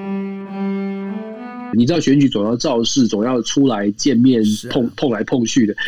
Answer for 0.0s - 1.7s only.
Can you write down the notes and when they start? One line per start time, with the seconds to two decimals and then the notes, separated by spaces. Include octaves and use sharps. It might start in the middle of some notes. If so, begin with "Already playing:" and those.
Already playing: G3
0.48 G3
1.08 A3
1.37 B3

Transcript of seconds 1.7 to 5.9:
你知道选举总要造势，总要出来见面碰碰来碰去的。